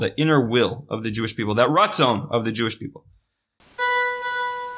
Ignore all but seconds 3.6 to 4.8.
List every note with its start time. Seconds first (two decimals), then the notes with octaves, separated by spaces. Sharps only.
3.79 B4
4.22 B4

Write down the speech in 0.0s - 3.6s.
the inner will of the Jewish people, that Ratzon of the Jewish people.